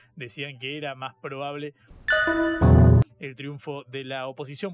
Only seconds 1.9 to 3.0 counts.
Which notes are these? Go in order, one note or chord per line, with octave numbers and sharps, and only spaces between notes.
D#5 F#6 A6
E4
E2 A#2 C#3 F#3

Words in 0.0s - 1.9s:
decían que era más probable